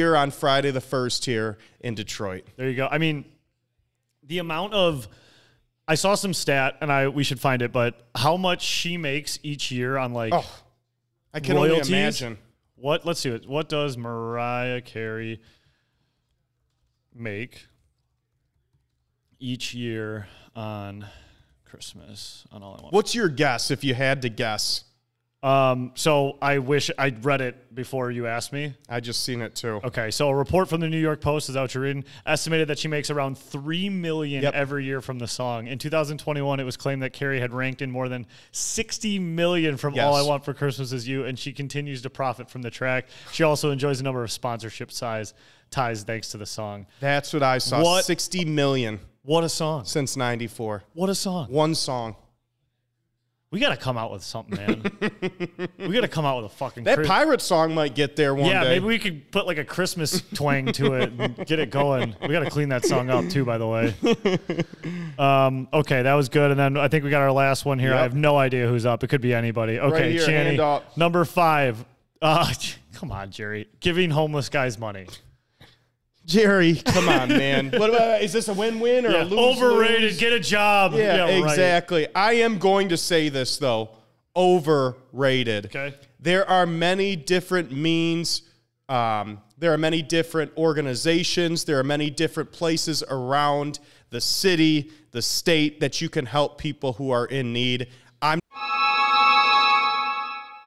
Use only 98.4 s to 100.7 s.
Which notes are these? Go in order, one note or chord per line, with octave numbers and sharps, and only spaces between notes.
G#5 C#6 D#6 E6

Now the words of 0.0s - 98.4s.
her on Friday the 1st here in Detroit. There you go. I mean, the amount of I saw some stat and I we should find it, but how much she makes each year on like Oh, I can royalties? only imagine. What let's see it. What does Mariah Carey make each year on Christmas on all I want? What's your guess if you had to guess? Um, so I wish I'd read it before you asked me. I just seen it too. Okay, so a report from the New York Post is out you're reading estimated that she makes around three million Yep. every year from the song. In 2021, it was claimed that Carey had ranked in more than 60 million from All I Want for Christmas Is You, and she continues to profit from the track. She also enjoys a number of sponsorship size ties thanks to the song. That's what I saw. What? 60 million What a song! since 94. What a song! One song. We got to come out with something, man. we got to come out with a fucking That Chris- pirate song might get there one Yeah, day. maybe we could put like a Christmas twang to it and get it going. We got to clean that song up too, by the way. Um, okay, that was good. And then I think we got our last one here. I have no idea who's up. It could be anybody. Okay, here, Channy, number five. Uh, come on, Jerry. Giving homeless guys money. Jerry, come on, man. What about, is this a win-win or a Yeah, lose? overrated. Get a job. Yeah, right. exactly. I am going to say this though. Overrated. Okay. There are many different means. Um, there are many different organizations. There are many different places around the city, the state that you can help people who are in need. I'm